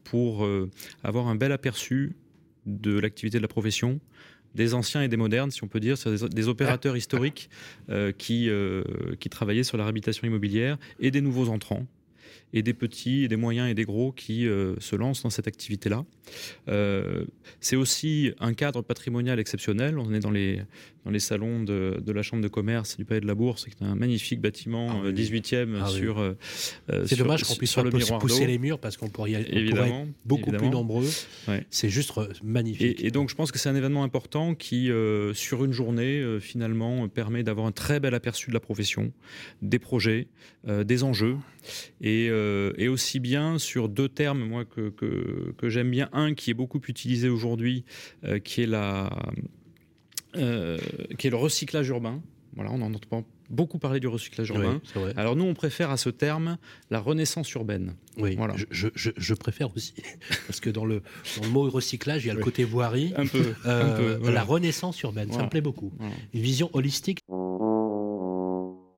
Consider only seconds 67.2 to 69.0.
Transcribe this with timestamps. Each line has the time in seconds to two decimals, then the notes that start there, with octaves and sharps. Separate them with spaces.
67.30 F#2
67.59 A2
67.88 G#2
68.17 F#2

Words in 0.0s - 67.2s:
pour euh, avoir un bel aperçu de l'activité de la profession, des anciens et des modernes, si on peut dire, des, des opérateurs historiques euh, qui, euh, qui travaillaient sur la réhabilitation immobilière et des nouveaux entrants et des petits, et des moyens et des gros qui euh, se lancent dans cette activité-là. C'est aussi un cadre patrimonial exceptionnel. On est dans les, dans les salons de, de la Chambre de commerce du Palais de la Bourse, qui est un magnifique bâtiment, ah 18e ah sur. Euh, c'est dommage qu'on puisse sur le miroir pousser les murs parce qu'on pourrait y aller évidemment, beaucoup plus nombreux. Ouais. C'est juste magnifique. Et, et, donc je pense que c'est un événement important qui, sur une journée, finalement, permet d'avoir un très bel aperçu de la profession, des projets, des enjeux et euh, et, aussi bien sur deux termes moi que, que, j'aime bien. Un qui est beaucoup utilisé aujourd'hui, euh, qui est la euh, qui est le recyclage urbain. Voilà, on en entend beaucoup parler du recyclage urbain. Oui, Alors nous, on préfère à ce terme la renaissance urbaine. Oui, Voilà. je, je, je préfère aussi. Parce que dans le, dans le mot recyclage, il y a le côté voirie. Un peu. Euh, un peu, voilà. La renaissance urbaine, ça me plaît beaucoup. Une vision holistique